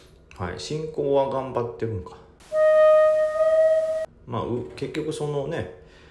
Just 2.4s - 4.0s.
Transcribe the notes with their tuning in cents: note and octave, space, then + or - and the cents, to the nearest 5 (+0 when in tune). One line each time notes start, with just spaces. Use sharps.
D#5 -5
D#5 +40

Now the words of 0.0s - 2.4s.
はい、進行は頑張ってるんか。